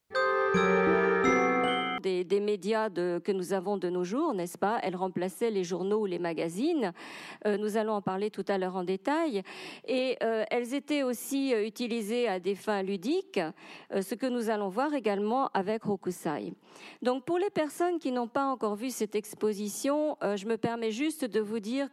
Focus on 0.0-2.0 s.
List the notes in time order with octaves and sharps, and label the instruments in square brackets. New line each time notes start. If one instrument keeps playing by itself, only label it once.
[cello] G4 A4 [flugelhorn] C5 [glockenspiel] D#6 G6
[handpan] F#3 [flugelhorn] A#4 [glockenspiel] E6 G#6 D7
[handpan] E4
[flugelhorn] B3 [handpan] C4 F#4 [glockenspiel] E6 C7
[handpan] F#5 [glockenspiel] F#7 G7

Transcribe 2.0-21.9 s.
des, médias que nous avons de nos jours, n'est-ce pas? Elles remplaçaient les journaux ou les magazines. nous allons en parler tout à l'heure en détail et euh, elles étaient aussi euh, utilisées à des fins ludiques, euh, ce que nous allons voir également avec Hokusai. Donc pour les personnes qui n'ont pas encore vu cette exposition, je me permets juste de vous dire